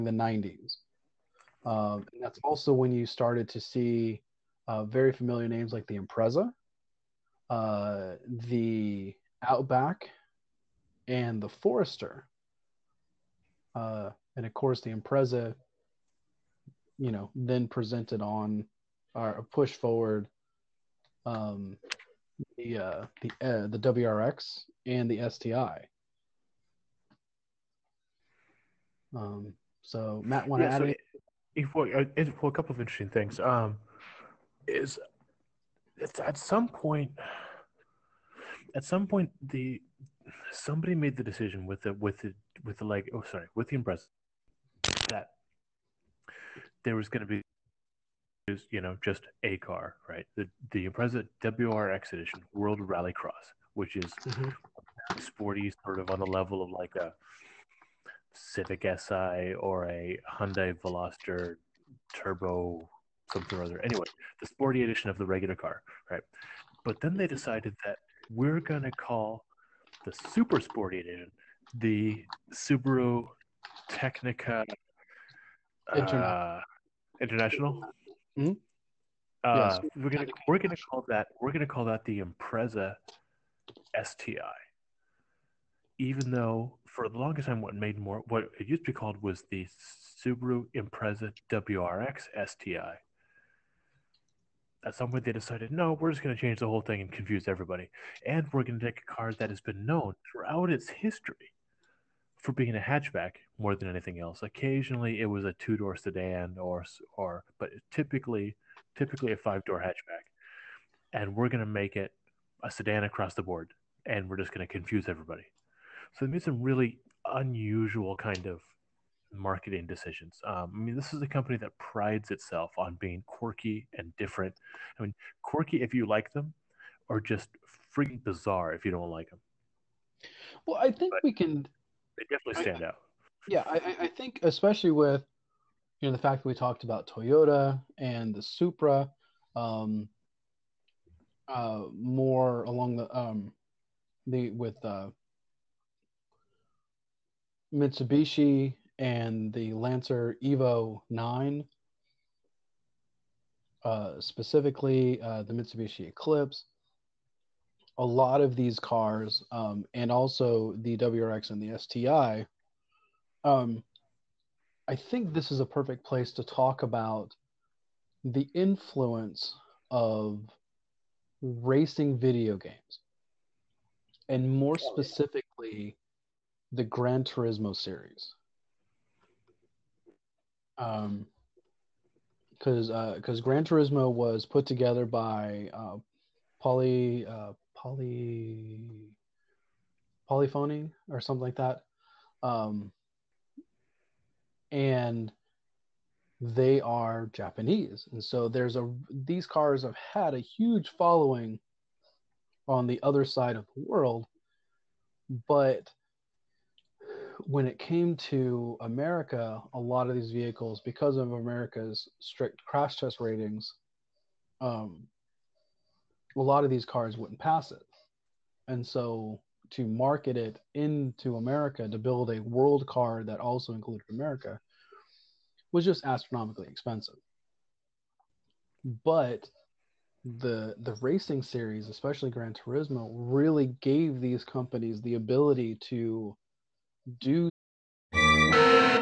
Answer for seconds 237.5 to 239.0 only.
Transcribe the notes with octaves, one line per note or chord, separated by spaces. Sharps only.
D#2 D6 B6
A3 B3 C4 A#4